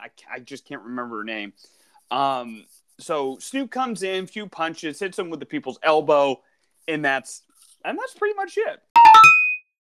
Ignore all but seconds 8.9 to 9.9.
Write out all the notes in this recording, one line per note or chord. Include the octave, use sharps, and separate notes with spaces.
A#5
A5
E6
D#7